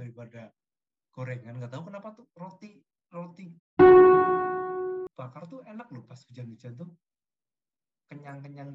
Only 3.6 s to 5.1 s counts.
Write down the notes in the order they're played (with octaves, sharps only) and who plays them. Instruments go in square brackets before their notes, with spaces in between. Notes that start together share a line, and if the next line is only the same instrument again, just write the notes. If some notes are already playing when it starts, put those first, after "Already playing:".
[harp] F#4